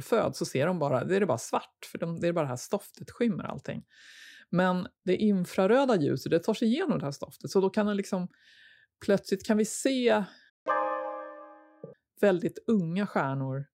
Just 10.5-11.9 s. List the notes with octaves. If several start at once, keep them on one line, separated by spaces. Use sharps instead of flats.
D#4 C5 D5 G#5